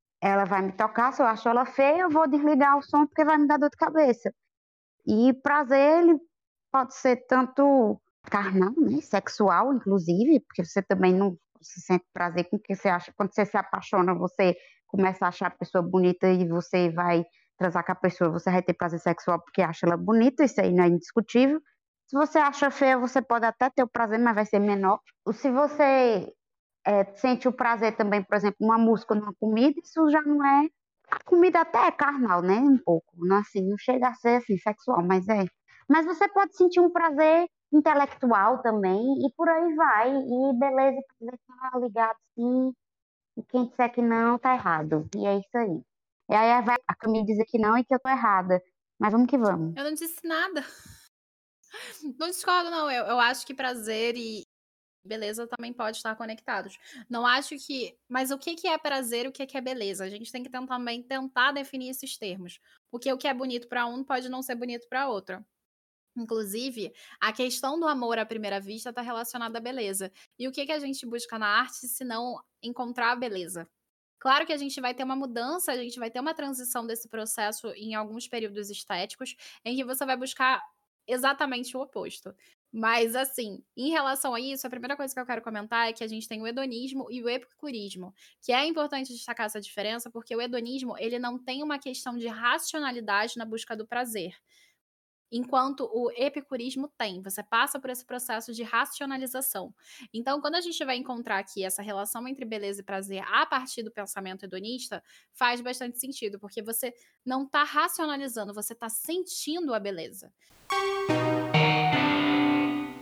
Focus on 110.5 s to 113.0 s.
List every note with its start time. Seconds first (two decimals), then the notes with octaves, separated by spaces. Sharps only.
110.70 G4 C#6
111.09 B2 D#4
111.54 D#3 F#5 G5 A#5
111.93 C3 B3 D4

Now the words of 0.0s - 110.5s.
ela vai me tocar. Se eu acho ela feia, eu vou desligar o som porque vai me dar dor de cabeça. E prazer, ele pode ser tanto carnal, né, sexual, inclusive, porque você também não se sente prazer com o que você acha. Quando você se apaixona, você começa a achar a pessoa bonita e você vai transar com a pessoa, você vai ter prazer sexual porque acha ela bonita, isso aí não é indiscutível. Se você acha feia, você pode até ter o prazer, mas vai ser menor. Se você é, sente o prazer também, por exemplo, uma música numa comida, isso já não é. A comida até é carnal, né? Um pouco. Não, assim, não chega a ser assim, sexual, mas é. Mas você pode sentir um prazer intelectual também, e por aí vai. E beleza, prazer tá ligado sim. E quem disser que não, tá errado. E é isso aí. E aí vai a Camille dizer que não e que eu tô errada. Mas vamos que vamos. Eu não disse nada. Não discordo, não. Eu, eu acho que prazer e beleza também pode estar conectados. Não acho que. Mas o que, que é prazer e o que, que é beleza? A gente tem que também tentar definir esses termos. Porque o que é bonito para um pode não ser bonito para outro. Inclusive, a questão do amor à primeira vista está relacionada à beleza. E o que, que a gente busca na arte se não encontrar a beleza? Claro que a gente vai ter uma mudança, a gente vai ter uma transição desse processo em alguns períodos estéticos, em que você vai buscar exatamente o oposto. Mas, assim, em relação a isso, a primeira coisa que eu quero comentar é que a gente tem o hedonismo e o epicurismo, que é importante destacar essa diferença, porque o hedonismo, ele não tem uma questão de racionalidade na busca do prazer enquanto o epicurismo tem. Você passa por esse processo de racionalização. Então, quando a gente vai encontrar aqui essa relação entre beleza e prazer a partir do pensamento hedonista, faz bastante sentido, porque você não está racionalizando, você está sentindo a beleza.